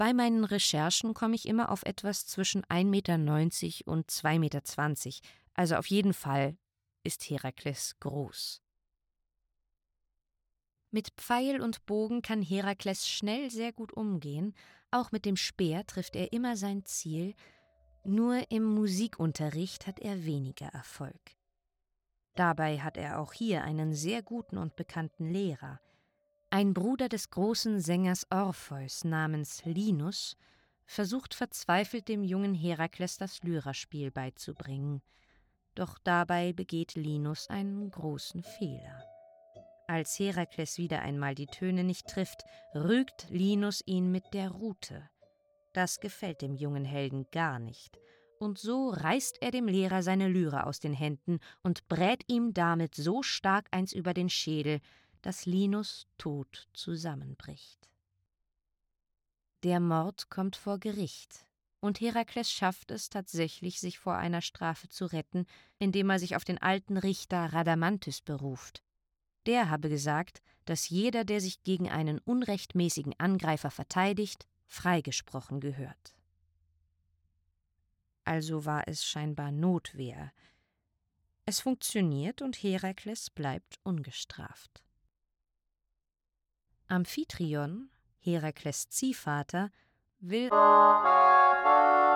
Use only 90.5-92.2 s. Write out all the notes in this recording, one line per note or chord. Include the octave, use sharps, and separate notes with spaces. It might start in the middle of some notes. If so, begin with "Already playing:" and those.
Already playing: G#3 D4 G#4
F#4 C#5 F5 G#5
D4 F#4 A4 F5